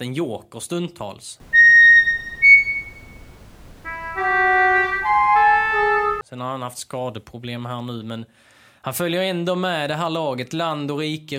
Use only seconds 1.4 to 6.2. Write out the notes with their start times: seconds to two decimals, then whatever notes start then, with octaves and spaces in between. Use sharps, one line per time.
1.53 A#6
2.42 C#7
3.85 E4
4.17 F#4 G4
5.05 G#5 C6
5.36 A4
5.73 G#4